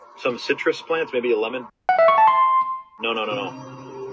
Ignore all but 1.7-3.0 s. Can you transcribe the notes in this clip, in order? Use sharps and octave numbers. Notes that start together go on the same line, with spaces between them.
F#5
E5
C#6
A5
C6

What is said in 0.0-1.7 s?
some citrus plants, maybe a lemon.